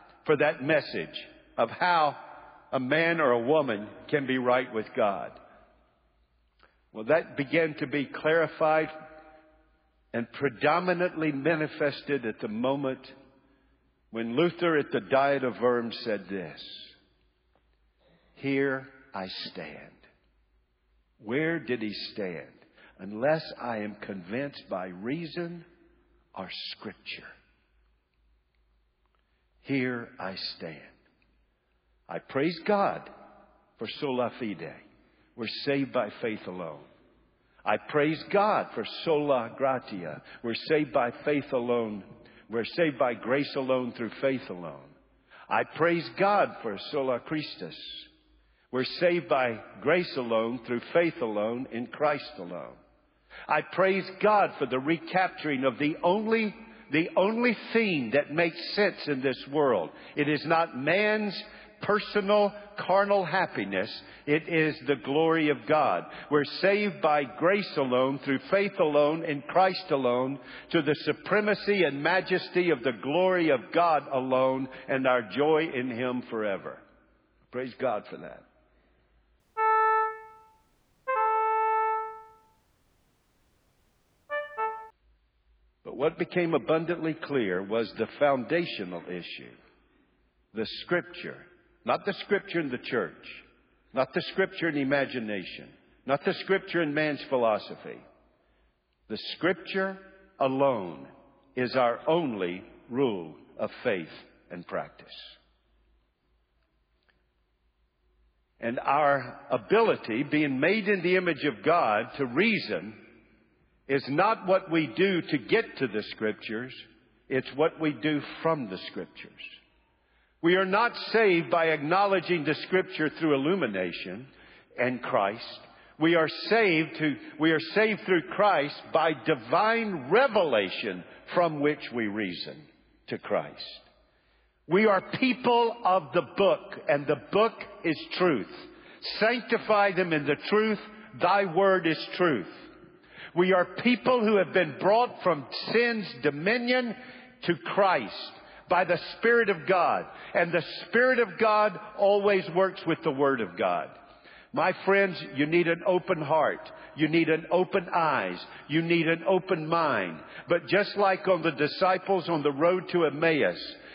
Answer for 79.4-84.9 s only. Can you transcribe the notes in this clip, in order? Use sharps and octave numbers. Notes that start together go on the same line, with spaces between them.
A4
C5
A4
D5
A4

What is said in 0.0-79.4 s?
for that message of how a man or a woman can be right with God? Well, that began to be clarified and predominantly manifested at the moment when Luther at the Diet of Worms said this Here I stand. Where did he stand? Unless I am convinced by reason or scripture. Here I stand. I praise God for sola fide. We're saved by faith alone. I praise God for sola gratia. We're saved by faith alone. We're saved by grace alone through faith alone. I praise God for sola Christus. We're saved by grace alone through faith alone in Christ alone. I praise God for the recapturing of the only the only thing that makes sense in this world. It is not man's personal carnal happiness. It is the glory of God. We're saved by grace alone, through faith alone, in Christ alone, to the supremacy and majesty of the glory of God alone, and our joy in Him forever. Praise God for that.